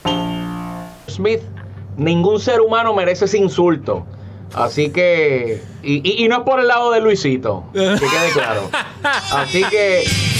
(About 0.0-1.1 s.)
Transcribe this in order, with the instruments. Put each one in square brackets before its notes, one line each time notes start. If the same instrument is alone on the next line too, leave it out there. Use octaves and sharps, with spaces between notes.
[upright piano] A#1 A5 F7 G7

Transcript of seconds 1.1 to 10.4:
Smith, ningún ser humano merece ese insulto. Así que, y, y- y no es por el lado de Luisito, que quede claro. Así que,